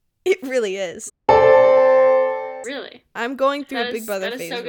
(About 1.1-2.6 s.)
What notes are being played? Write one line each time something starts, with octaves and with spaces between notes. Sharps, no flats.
C4 A4 D5 A5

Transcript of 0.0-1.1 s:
It really is.